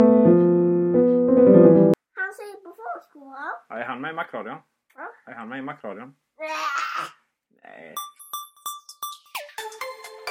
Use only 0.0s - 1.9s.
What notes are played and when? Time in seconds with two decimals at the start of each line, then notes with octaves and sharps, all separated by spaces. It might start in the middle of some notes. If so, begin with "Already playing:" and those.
Already playing: A3 B3
0.25 F3
0.94 B3
1.28 C4
1.37 B3
1.46 G3
1.54 F3
1.64 E3
1.75 G3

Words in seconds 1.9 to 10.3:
Han ser på förskolan. Ja, är han med i Macradion? Ja. Är han med i Macradion? Nej. Nej.